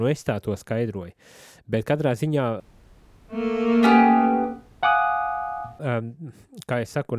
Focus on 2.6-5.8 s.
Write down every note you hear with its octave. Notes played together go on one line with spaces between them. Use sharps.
A3 A#3
B3 C#4 G4
F5 F#5 G#5 D6 D#6 F#6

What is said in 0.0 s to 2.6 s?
un es tā to skaidroju. Bet katrā ziņā,